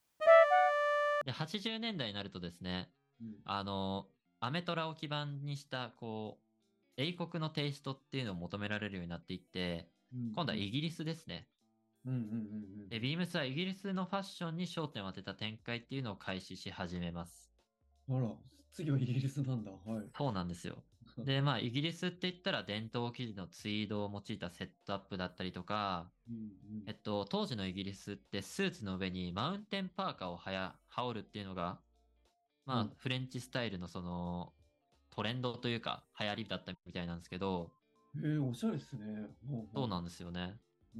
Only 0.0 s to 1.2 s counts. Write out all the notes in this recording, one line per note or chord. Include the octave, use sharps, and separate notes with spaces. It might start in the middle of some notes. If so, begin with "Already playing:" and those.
D#5
D5 E5
F#5